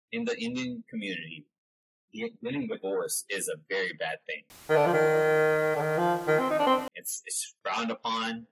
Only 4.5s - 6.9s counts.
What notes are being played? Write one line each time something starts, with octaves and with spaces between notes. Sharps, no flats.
D#3
D3
F3
D#3
D3
D#3
F3
D#3
C4
D#4
D4
C4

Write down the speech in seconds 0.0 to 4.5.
in the Indian community, getting divorced is a very bad thing.